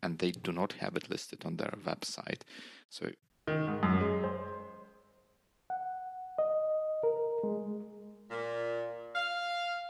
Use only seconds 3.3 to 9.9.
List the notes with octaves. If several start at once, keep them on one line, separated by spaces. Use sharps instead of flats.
D#3
G#2
F#2
G#3
C5
F#5
D#5
A#4
G#3
A#2
F5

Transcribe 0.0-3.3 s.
and they do not have it listed on their website. So